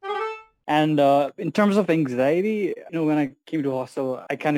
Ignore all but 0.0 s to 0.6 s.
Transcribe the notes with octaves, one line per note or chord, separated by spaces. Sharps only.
G4
G#4
G4
A4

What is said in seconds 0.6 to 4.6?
And uh, in terms of anxiety, you know, when I came to hostel, I kind